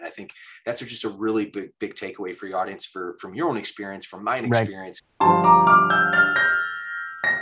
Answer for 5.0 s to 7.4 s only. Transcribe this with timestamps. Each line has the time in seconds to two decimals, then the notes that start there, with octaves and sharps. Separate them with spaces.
5.20 G2 D3 F3 A5 C6
5.44 A#5 D6
5.67 D6 F6
5.90 E6 G6
6.13 F6 A6
6.36 G6 A#6
7.24 A#6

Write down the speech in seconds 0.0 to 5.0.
And I think that's just a really big, big takeaway for your audience for from your own experience, from my experience.